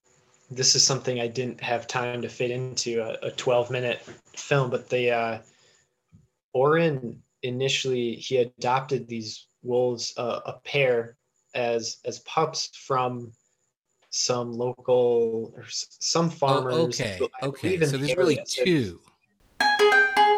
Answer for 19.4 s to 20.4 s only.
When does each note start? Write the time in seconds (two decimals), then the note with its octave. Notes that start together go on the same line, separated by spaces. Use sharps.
19.60 G#5
19.79 G#4
19.92 G5
20.17 G#4